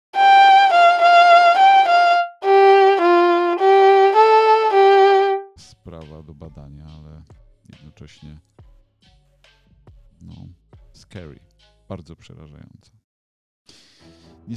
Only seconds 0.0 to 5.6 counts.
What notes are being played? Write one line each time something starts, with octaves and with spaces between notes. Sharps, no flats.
G5
F5
F5
G5
F5
G4
F4
G4
A4
G4